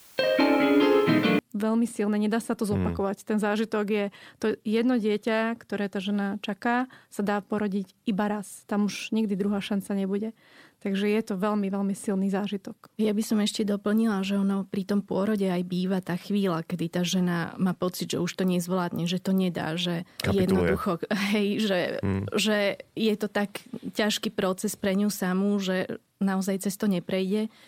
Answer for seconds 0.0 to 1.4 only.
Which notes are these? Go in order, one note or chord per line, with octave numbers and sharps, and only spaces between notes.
C5 D#5
C#4 D#4 F4 A4 D5 G#5
C#4 D4 G#4
F4 G#4 A4 C5
B2 E3 G#3 D#4
F#3 A3 A#3 D4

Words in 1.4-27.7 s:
veľmi silné. Nedá sa to hmm. zopakovať. Hmm. Ten zážitok je to jedno dieťa, ktoré tá žena čaká, sa dá porodiť iba raz. Tam už nikdy druhá šanca nebude. Takže je to veľmi, veľmi silný zážitok. Ja by som ešte doplnila, že ono pri tom pôrode aj býva tá chvíľa, kedy tá žena má pocit, že už to nezvládne, že to nedá, že Kapituluje. jednoducho, hej, že, hmm. že je to tak ťažký proces pre ňu samú, že naozaj cez to neprejde